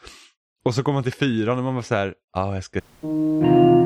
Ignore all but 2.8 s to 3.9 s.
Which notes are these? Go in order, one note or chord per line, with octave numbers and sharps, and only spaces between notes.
D#3
E2 C3 F4 A#5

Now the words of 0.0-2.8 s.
Och så kom man till fyran och man var så här, ja ah, jag ska